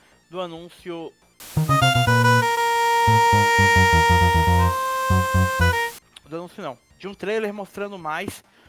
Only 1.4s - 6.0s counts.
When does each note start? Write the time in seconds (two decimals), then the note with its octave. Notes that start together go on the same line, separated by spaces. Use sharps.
1.57 D#3
1.69 C#3 D#5
1.82 C3 F5
1.94 B2 F5
2.07 A#2 B4
2.24 B4
2.42 A#4
2.57 A#4
3.08 A2
3.33 G#2
3.59 G2
3.76 F#2
3.93 E2
4.10 F2
4.21 F2
4.34 E2
4.47 F2
4.59 C5
5.10 F#2
5.34 F#2
5.60 F2 B4
5.73 A#4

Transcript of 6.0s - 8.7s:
Do anúncio não, de um trailer mostrando mais